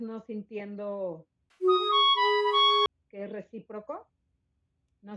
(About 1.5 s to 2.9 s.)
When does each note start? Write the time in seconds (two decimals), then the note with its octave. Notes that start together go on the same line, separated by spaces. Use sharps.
1.61 F#4
1.68 D#6
1.79 G#4
1.91 C#6
2.16 G#4 B5
2.44 B5
2.52 C#6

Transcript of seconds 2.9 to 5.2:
que es recíproco. No